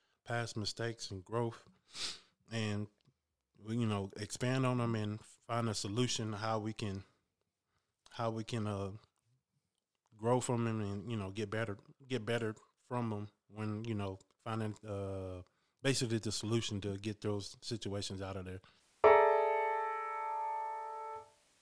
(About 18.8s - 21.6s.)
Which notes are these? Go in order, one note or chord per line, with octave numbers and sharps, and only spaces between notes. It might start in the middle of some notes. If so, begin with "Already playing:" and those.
G#4 A4 D5 E5 A#5